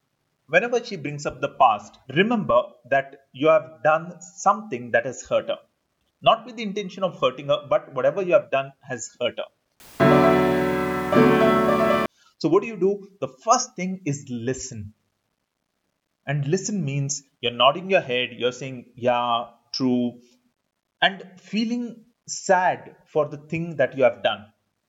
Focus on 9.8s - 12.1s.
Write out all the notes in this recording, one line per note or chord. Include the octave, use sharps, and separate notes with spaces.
E2 D3 F#3 E5
D5
E5
E2 D3 F#3 A3 D5
E5
D5
E5
D5